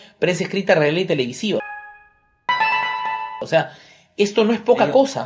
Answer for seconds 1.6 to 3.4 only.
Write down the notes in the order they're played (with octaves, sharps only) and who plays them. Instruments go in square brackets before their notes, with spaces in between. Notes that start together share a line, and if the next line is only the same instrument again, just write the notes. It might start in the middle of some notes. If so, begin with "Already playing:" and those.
Already playing: [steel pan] G#5
B5
A5
B5
B5
A5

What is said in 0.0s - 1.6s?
prensa escrita, real y televisiva.